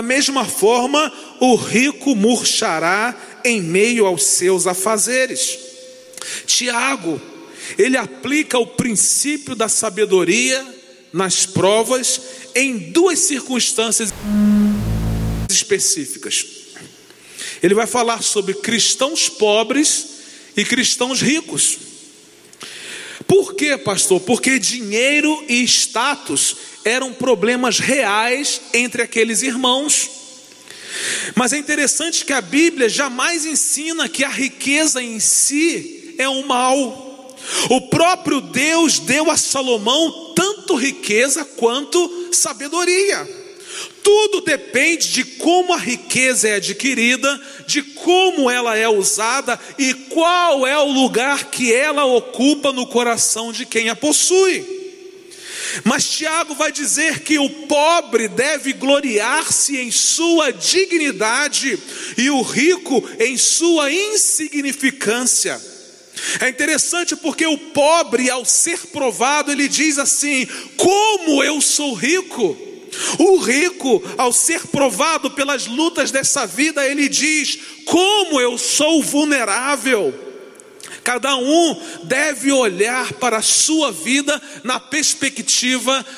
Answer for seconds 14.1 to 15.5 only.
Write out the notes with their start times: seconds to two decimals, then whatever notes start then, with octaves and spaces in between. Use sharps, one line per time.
14.22 G#3
14.79 A1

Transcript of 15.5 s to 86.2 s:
específicas. Ele vai falar sobre cristãos pobres e cristãos ricos. Por quê, pastor? Porque dinheiro e status eram problemas reais entre aqueles irmãos. Mas é interessante que a Bíblia jamais ensina que a riqueza em si é um mal. O próprio Deus deu a Salomão tanto riqueza quanto sabedoria. Tudo depende de como a riqueza é adquirida, de como ela é usada e qual é o lugar que ela ocupa no coração de quem a possui. Mas Tiago vai dizer que o pobre deve gloriar-se em sua dignidade e o rico em sua insignificância. É interessante porque o pobre, ao ser provado, ele diz assim: Como eu sou rico? O rico, ao ser provado pelas lutas dessa vida, ele diz: Como eu sou vulnerável. Cada um deve olhar para a sua vida na perspectiva